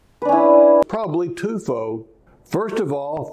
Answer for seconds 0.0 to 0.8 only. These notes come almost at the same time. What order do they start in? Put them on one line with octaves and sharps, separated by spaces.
B4 D4 C#4 E4